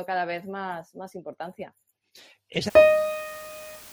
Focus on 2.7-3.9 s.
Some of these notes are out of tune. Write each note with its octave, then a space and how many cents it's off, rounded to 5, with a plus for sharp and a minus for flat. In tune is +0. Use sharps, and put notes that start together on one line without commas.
D#5 -15